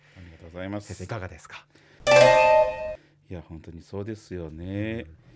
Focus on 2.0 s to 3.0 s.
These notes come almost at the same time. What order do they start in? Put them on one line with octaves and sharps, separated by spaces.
D5 A5 C5 D#5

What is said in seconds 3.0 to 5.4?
いや本当にそうですよね、